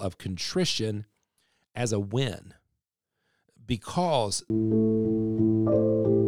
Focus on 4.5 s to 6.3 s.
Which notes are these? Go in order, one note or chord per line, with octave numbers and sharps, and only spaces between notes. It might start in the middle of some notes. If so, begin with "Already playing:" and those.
Already playing: A2
A3
A2
A2
D5
A3 C5
A2 G4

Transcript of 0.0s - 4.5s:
of contrition as a win because